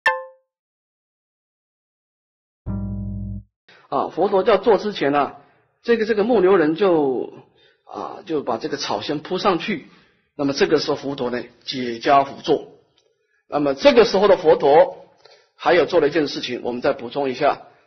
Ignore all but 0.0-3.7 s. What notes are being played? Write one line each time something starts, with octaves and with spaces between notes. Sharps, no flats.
C5 A5 C6 A6
A#1 G#2 G3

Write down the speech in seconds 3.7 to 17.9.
啊。佛陀要坐之前呢，这个这个牧牛人就啊就把这个草先铺上去。那么这个时候佛陀呢解家辅坐。那么这个时候的佛陀还有做了一件事情，我们再补充一下，